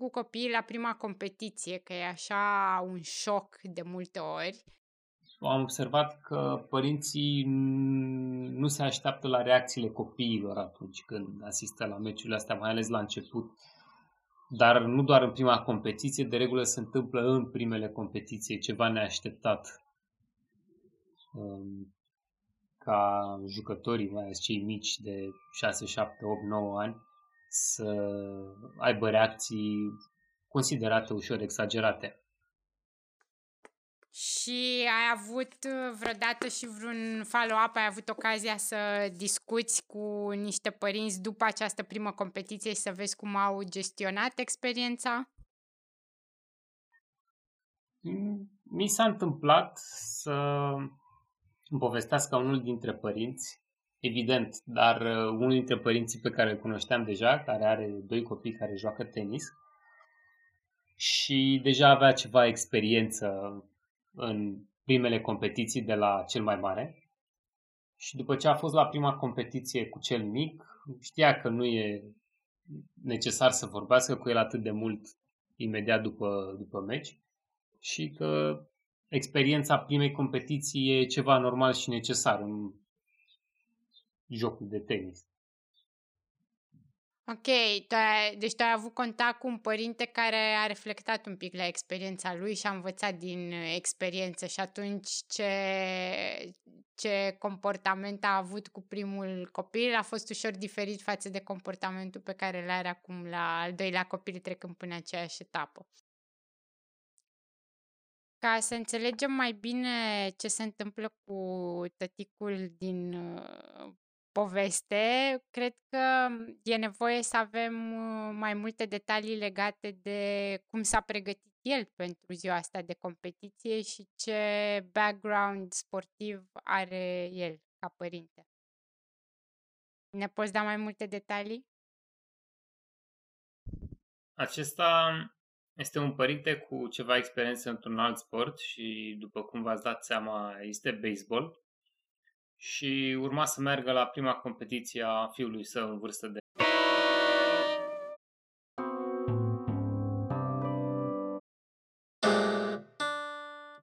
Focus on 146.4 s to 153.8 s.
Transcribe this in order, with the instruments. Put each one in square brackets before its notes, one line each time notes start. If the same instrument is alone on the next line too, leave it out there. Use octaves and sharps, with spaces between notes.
[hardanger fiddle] D#4 [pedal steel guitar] E4 B4 C#5 [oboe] F#4 [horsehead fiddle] D5
[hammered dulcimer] B3 C4 F#4
[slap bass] A2
G#2 C#4
[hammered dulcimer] G2 [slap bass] C3
[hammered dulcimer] B4 D5
[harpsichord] G2 A#2 G#3 A3 C4
D4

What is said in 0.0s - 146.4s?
cu copiii la prima competiție, că e așa un șoc de multe ori. Am observat că părinții nu se așteaptă la reacțiile copiilor atunci când asistă la meciurile astea, mai ales la început. Dar nu doar în prima competiție, de regulă se întâmplă în primele competiții ceva neașteptat. Um, ca jucătorii, mai ales cei mici de 6, 7, 8, 9 ani, să aibă reacții considerate ușor exagerate. Și ai avut vreodată și vreun follow-up, ai avut ocazia să discuți cu niște părinți după această primă competiție și să vezi cum au gestionat experiența? Mi s-a întâmplat să îmi povestească unul dintre părinți, evident, dar uh, unul dintre părinții pe care îl cunoșteam deja, care are doi copii care joacă tenis și deja avea ceva experiență în primele competiții de la cel mai mare. Și după ce a fost la prima competiție cu cel mic, știa că nu e necesar să vorbească cu el atât de mult imediat după, după meci și că experiența primei competiții e ceva normal și necesar în jocul de tenis. Ok, tu ai, deci tu ai avut contact cu un părinte care a reflectat un pic la experiența lui și a învățat din experiență și atunci ce, ce comportament a avut cu primul copil a fost ușor diferit față de comportamentul pe care îl are acum la al doilea copil trecând până aceeași etapă. Ca să înțelegem mai bine ce se întâmplă cu tăticul din uh, poveste, cred că e nevoie să avem uh, mai multe detalii legate de cum s-a pregătit el pentru ziua asta de competiție și ce background sportiv are el ca părinte. Ne poți da mai multe detalii? Acesta este un părinte cu ceva experiență într-un alt sport și, după cum v-ați dat seama, este baseball. Și urma să meargă la prima competiție a fiului său în vârstă de